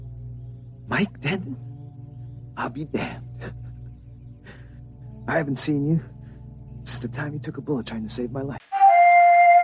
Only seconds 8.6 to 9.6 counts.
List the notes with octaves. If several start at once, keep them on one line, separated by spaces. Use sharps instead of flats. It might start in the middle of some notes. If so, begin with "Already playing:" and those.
G5
F5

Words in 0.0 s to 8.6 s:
Mike Danton? I'll be damned. I haven't seen you since the time you took a bullet trying to save my life.